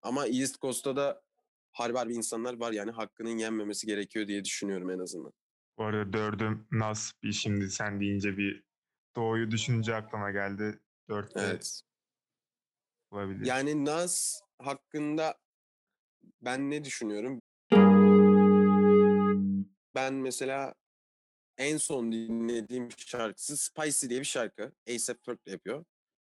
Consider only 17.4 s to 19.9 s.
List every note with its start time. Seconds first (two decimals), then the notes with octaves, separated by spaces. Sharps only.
17.72 G2 A#3 G#4